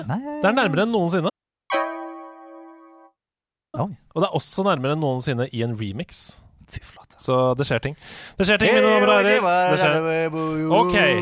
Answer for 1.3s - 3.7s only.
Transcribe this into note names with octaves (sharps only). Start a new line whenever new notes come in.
E4 C#5 D#5 G5 B5 C#6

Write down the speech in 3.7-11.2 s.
Og det er også nærmere enn noensinne i en remix. Fy flate. Så det skjer ting. Det skjer ting, mine damer og herrer. Ok.